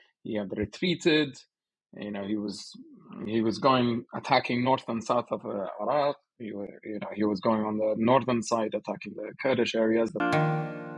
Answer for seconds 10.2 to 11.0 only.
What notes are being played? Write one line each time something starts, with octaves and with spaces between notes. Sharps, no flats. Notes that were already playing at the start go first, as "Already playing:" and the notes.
Already playing: F3 A#3 D4 F4
D#3